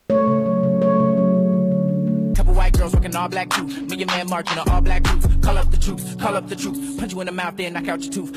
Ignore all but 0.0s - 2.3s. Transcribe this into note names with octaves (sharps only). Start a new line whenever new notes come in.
A3 C#5
C#3
F#3
C#3
A3 C#5
C#3
F#3
C#3
D3
D3
A3
A3